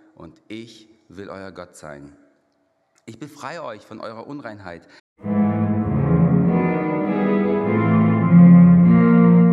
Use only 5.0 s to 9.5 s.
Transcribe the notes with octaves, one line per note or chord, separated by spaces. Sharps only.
G#2 E3 A3
E2 C#3 F3 A3
D#3 F#3 B3 D4
G3 B3 E4 G#4 B4
A2 E3 A3 C4 F4
F2 C#3 F3
A#2 F3 A#3